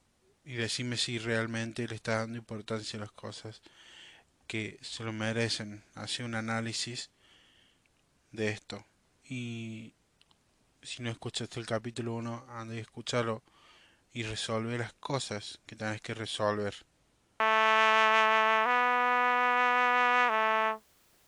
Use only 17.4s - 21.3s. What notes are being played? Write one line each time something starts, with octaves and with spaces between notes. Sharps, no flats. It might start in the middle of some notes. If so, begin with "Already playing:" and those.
Already playing: A3
B3
A3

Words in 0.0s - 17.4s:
y decime si realmente le estás dando importancia a las cosas que se lo merecen. Hace un análisis de esto. Y si no escuchaste el capítulo 1, anda y escúchalo y resolver las cosas que tenés que resolver.